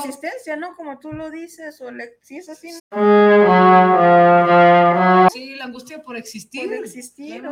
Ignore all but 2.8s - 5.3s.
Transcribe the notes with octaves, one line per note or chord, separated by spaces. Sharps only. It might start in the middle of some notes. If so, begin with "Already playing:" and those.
G#3
F#3
F3
F3
F#3